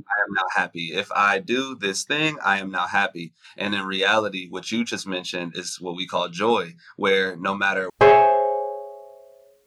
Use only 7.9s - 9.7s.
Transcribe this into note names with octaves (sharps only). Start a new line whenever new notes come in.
G#4 C5 C#5 E5